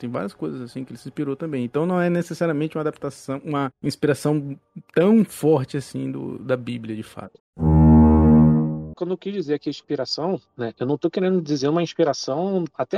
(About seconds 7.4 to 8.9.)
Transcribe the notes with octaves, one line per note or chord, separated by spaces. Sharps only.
D#2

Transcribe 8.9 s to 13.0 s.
Quando eu quis dizer que inspiração, né, eu não tô querendo dizer uma inspiração até